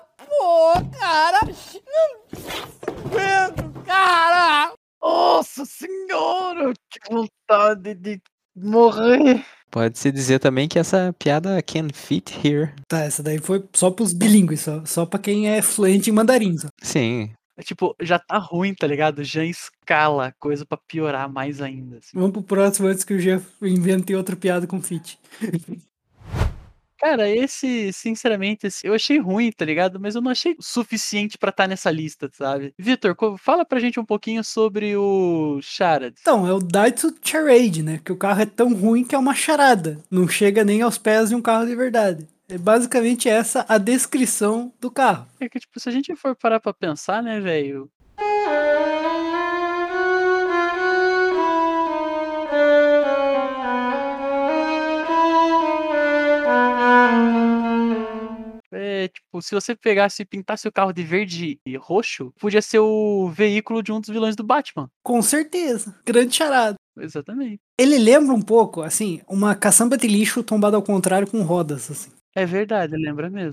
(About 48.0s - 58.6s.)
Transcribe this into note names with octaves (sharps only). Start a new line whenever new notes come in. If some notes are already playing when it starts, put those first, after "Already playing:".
G#4
D4
D#4
E4
F4
F#4
F4
F#4
E4
D#4
D4
C#4
C4
B3
C#4
C#4
D#4
E4
D#4
D4
B3
B3
A#3
A#3
A#3
A3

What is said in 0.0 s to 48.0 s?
Pô, cara! Não aguento, cara! Nossa senhora, que vontade de morrer. Pode-se dizer também que essa piada can fit here. Tá, essa daí foi só pros bilíngues, só, só pra quem é fluente em mandarim. Só. Sim, É tipo, já tá ruim, tá ligado? Já escala a coisa pra piorar mais ainda. assim. Vamos pro próximo antes que eu já inventei outra piada com fit. Cara, esse, sinceramente, esse- eu achei ruim, tá ligado? Mas eu não achei suficiente pra estar nessa lista, sabe? Vitor, fala pra gente um pouquinho sobre o Charades. Então, é o Daihatsu Charade, né? Que o carro é tão ruim que é uma charada. Não chega nem aos pés de um carro de verdade. É basicamente essa a descrição do carro. É que, tipo, se a gente for parar pra pensar, né, velho?